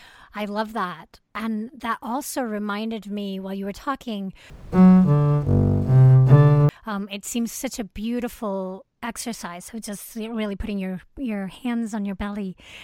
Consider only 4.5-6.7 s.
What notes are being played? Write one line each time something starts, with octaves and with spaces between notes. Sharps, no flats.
F#3
D3
G1
C3
D3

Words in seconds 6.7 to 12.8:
um, it seems such a beautiful exercise. Of just really putting your your hands on your belly